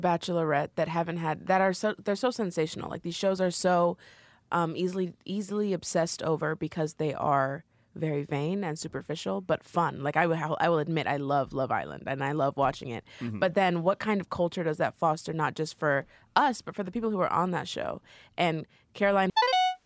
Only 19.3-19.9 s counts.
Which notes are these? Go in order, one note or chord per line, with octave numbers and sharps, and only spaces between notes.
A5
B4
C5
F#5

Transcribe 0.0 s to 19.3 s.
Bachelorette that haven't had that are so they're so sensational. Like these shows are so um, easily easily obsessed over because they are very vain and superficial, but fun. Like I will I will admit I love Love Island and I love watching it. But then what kind of culture does that foster not just for us but for the people who are on that show? And Caroline